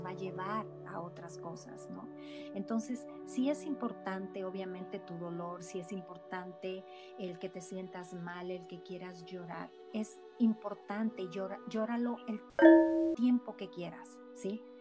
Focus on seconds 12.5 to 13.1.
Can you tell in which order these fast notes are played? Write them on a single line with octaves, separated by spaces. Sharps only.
C#5 E4 D#5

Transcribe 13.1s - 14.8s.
tiempo que quieras, ¿sí?